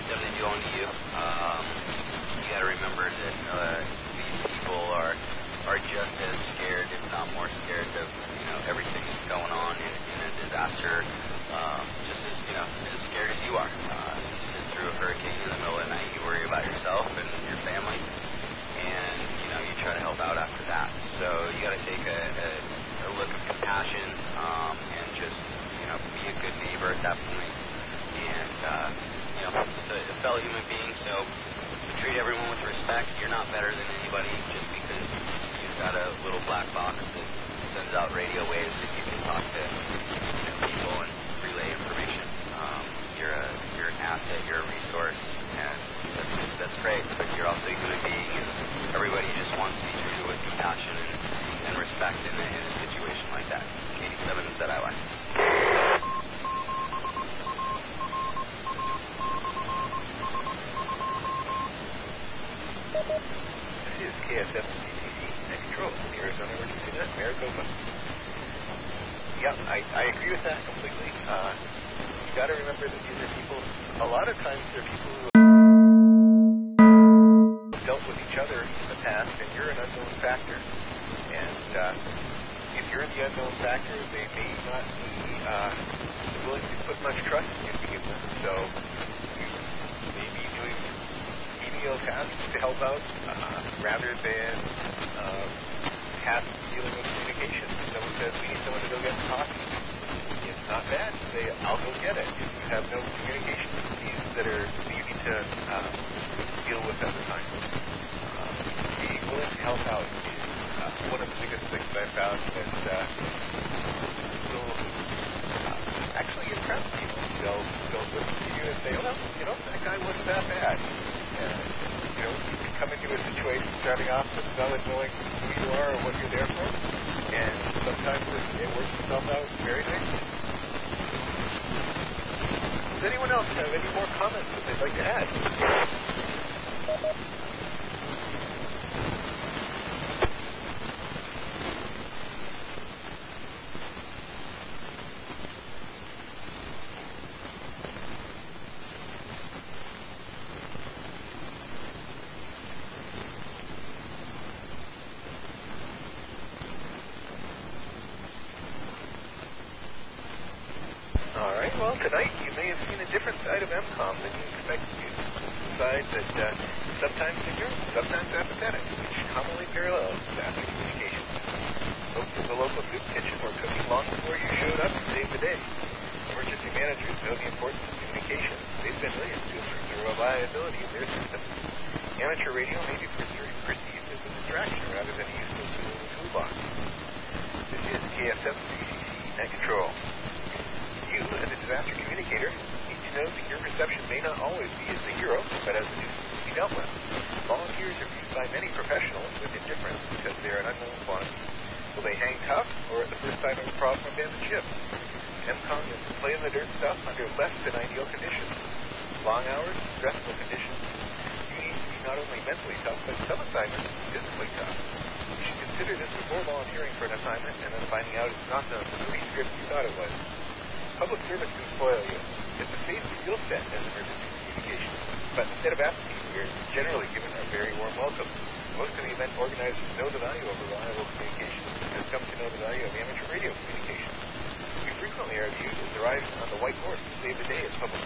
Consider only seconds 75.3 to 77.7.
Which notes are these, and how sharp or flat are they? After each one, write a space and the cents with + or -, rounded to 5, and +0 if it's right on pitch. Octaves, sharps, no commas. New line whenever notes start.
A3 +30
A3 +10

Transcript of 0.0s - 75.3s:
them to do unto you. Um, you got to remember that uh, these people are are just as scared, if not more scared, of you know everything that's going on in, in a disaster. Um, just as you know, as scared as you are. Uh, through a hurricane in the middle of the night, you worry about yourself and your family, and you know you try to help out after that. So you got to take a, a, a look of compassion um, and just you know be a good neighbor at that point. and uh, you know just a, a fellow human being. So treat everyone with respect. You're not better than anybody just because you've got a little black box that sends out radio waves that you can talk to people and relay information. Um, you're a you're an asset. You're a resource, and that's, that's great. But you're also a human being, and everybody just wants to be treated with compassion and, and respect in a, in a situation like that. 87 that I like. This is CCC at Control, the Arizona Emergency Net, Maricopa. Yeah, I, I agree with that completely. Uh, got to remember that these are people, a lot of times they're people who